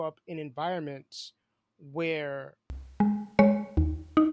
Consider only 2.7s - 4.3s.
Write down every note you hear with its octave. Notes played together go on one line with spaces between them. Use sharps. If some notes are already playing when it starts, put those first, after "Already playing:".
Already playing: C2
G#3
G#3 C#5
D#2
D#4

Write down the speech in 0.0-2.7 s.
up in environments where